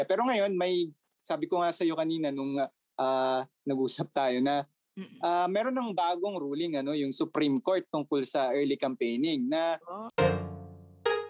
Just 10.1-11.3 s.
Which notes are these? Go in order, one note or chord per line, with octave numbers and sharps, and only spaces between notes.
F#2 D3 F3 A#4 C5
G#4 A#4